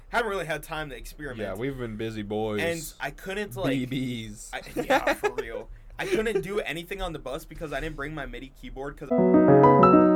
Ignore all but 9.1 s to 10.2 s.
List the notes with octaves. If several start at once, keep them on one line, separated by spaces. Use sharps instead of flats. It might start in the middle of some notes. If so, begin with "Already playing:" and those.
Already playing: B3 E5
F#3
D#4
C#3
B3 B5
F#3 E6
D#4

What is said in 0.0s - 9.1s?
haven't really had time to experiment. Yeah. We've been busy boys. and I couldn't like, BBs. I, yeah, for real. I couldn't do anything on the bus because I didn't bring my MIDI keyboard because